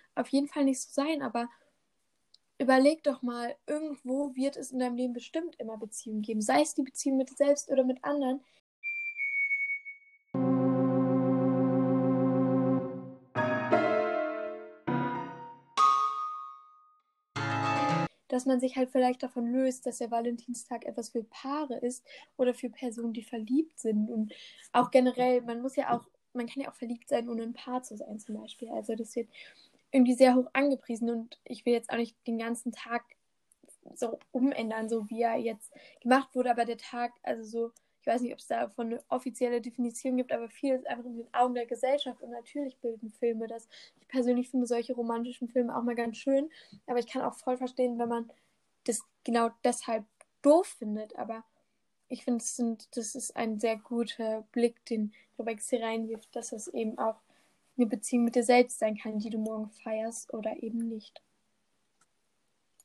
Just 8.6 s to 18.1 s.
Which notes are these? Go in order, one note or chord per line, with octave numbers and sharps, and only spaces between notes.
D7
C#7
C3 F#3 C4
A1 B2 D#5 A#5 G#6
A3 D#4 F4 E5 F5
C#3 F3 B3
A#5
C#6 D#6
A2 C#3 F4 A4 F5 G#5
D#5 E5
C#5 D#5 E5 G#5 A5
D4 C5 D5 E5
C#3 E3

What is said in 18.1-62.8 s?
dass man sich halt vielleicht davon löst, dass der Valentinstag etwas für Paare ist oder für Personen, die verliebt sind. Und auch generell, man muss ja auch, man kann ja auch verliebt sein, ohne ein Paar zu sein, zum Beispiel. Also das wird irgendwie sehr hoch angepriesen und ich will jetzt auch nicht den ganzen Tag so umändern, so wie er jetzt gemacht wurde, aber der Tag, also so, ich weiß nicht, ob es davon eine offizielle Definition gibt, aber viel ist einfach in den Augen der Gesellschaft und natürlich bilden Filme das. Ich persönlich finde solche romantischen Filme auch mal ganz schön, aber ich kann auch voll verstehen, wenn man das genau deshalb doof findet, aber ich finde, das ist ein sehr guter Blick, den Rebecca hier reinwirft, dass es eben auch eine Beziehung mit dir selbst sein kann, die du morgen feierst oder eben nicht.